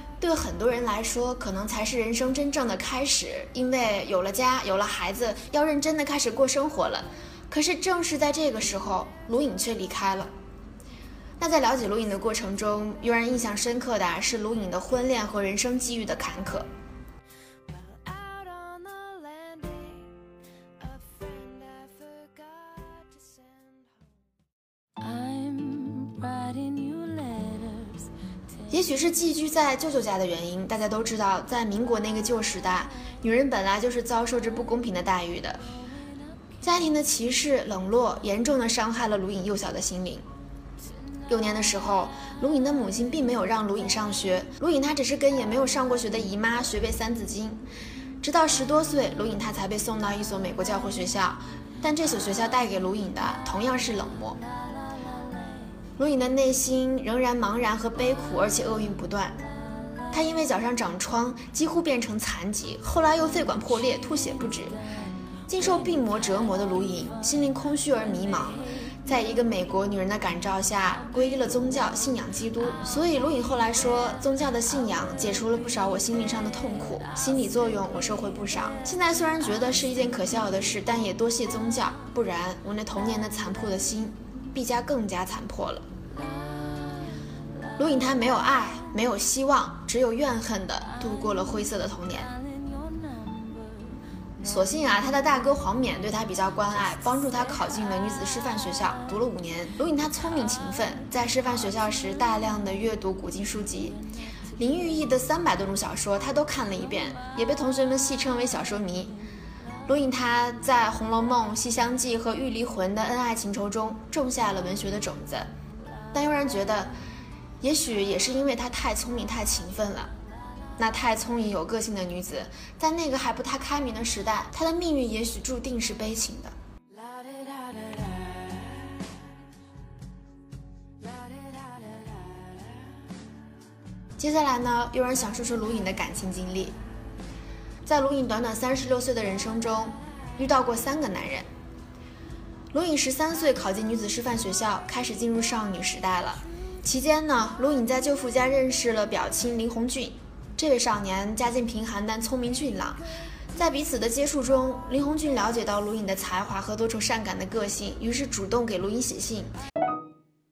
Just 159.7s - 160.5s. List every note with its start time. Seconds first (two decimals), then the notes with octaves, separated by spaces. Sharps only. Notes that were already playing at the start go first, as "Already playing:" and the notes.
159.76 E5
159.82 F#5
159.88 D#6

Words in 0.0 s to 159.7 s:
对很多人来说，可能才是人生真正的开始，因为有了家，有了孩子，要认真的开始过生活了。可是正是在这个时候，卢颖却离开了。那在了解卢颖的过程中，悠然印象深刻的是卢颖的婚恋和人生际遇的坎坷。也许是寄居在舅舅家的原因，大家都知道，在民国那个旧时代，女人本来就是遭受着不公平的待遇的。家庭的歧视、冷落，严重的伤害了卢颖幼小的心灵。幼年的时候，卢颖的母亲并没有让卢颖上学，卢颖她只是跟也没有上过学的姨妈学背《三字经》，直到十多岁，卢颖她才被送到一所美国教会学校，但这所学校带给卢颖的同样是冷漠。卢颖的内心仍然茫然和悲苦，而且厄运不断。她因为脚上长疮，几乎变成残疾，后来又肺管破裂，吐血不止。经受病魔折磨的卢颖，心灵空虚而迷茫，在一个美国女人的感召下，皈依了宗教，信仰基督。所以卢颖后来说，宗教的信仰解除了不少我心灵上的痛苦，心理作用我收回不少。现在虽然觉得是一件可笑的事，但也多谢宗教，不然我那童年的残破的心，毕加更加残破了。卢颖她没有爱，没有希望，只有怨恨的度过了灰色的童年。所幸啊，他的大哥黄冕对他比较关爱，帮助他考进了女子师范学校，读了五年。卢颖他聪明勤奋，在师范学校时大量的阅读古今书籍，林玉义的三百多种小说他都看了一遍，也被同学们戏称为小说迷。卢颖他在《红楼梦》《西厢记》和《玉离魂》的恩爱情仇中种下了文学的种子，但悠然觉得，也许也是因为她太聪明太勤奋了。那太聪颖有个性的女子，在那个还不太开明的时代，她的命运也许注定是悲情的。接下来呢，有人想说说卢颖的感情经历。在卢颖短短三十六岁的人生中，遇到过三个男人。卢颖十三岁考进女子师范学校，开始进入少女时代了。期间呢，卢颖在舅父家认识了表亲林红俊。这位少年家境贫寒，但聪明俊朗。在彼此的接触中，林红俊了解到卢颖的才华和多愁善感的个性，于是主动给卢颖写信，